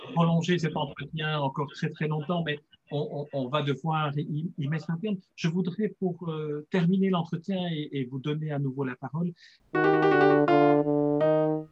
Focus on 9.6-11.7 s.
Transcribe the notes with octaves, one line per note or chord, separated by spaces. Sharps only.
D#3 F#4
G4
F#4
G4
D3 F#4
G4
F#4
D3 F4
D3
D#3 D#4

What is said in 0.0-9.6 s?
prolonger cet entretien encore très très longtemps, mais on, va devoir y, mettre un terme. Je voudrais, pour euh, terminer l'entretien et, vous donner à nouveau la parole,